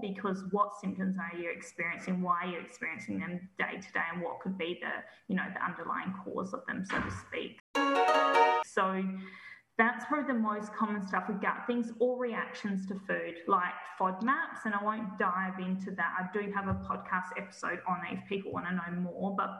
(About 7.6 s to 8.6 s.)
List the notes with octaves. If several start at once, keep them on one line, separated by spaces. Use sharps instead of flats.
C#4 C#5
F#4 A#4
D#5
C#4 C#5
F#4 A#4 D#5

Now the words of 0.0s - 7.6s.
because what symptoms are you experiencing? Why are you experiencing them day to day? And what could be the, you know, the underlying cause of them, so to speak?